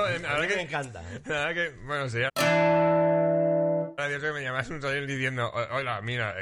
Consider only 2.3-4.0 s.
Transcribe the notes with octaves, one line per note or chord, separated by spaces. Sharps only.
E3 D4 E4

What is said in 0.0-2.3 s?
A la mí verdad me que, encanta. ¿eh? la que, bueno, sería